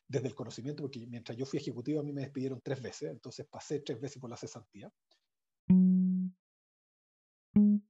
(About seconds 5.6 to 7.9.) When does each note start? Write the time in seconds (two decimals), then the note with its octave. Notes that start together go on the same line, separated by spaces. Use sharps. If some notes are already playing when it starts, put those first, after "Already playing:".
5.70 F#3
7.56 G#3